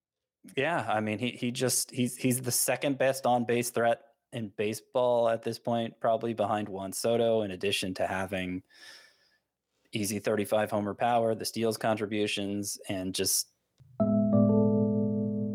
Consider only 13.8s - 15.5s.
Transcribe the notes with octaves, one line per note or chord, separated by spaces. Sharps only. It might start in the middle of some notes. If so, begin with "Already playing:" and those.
A2 G#3 B3 E5
A2 G#3 B3 D5
A4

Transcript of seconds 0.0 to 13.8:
yeah, I mean he he just he's he's the second best on base threat in baseball at this point, probably behind Juan Soto, in addition to having easy 35 homer power, the steals contributions, and just